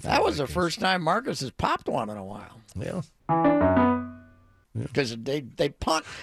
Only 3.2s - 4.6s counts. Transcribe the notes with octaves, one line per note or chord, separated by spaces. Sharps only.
E3
D4
F#2
B3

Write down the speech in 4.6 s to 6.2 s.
Because they, they punt.